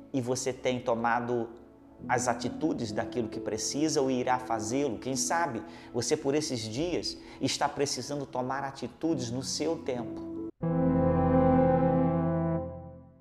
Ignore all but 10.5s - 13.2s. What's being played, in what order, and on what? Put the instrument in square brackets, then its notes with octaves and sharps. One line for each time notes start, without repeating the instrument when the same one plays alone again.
[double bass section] F1 C4 [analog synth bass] E3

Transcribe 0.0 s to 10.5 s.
e você tem tomado as atitudes daquilo que precisa ou irá fazê-lo. Quem sabe você, por esses dias, está precisando tomar atitudes no seu tempo,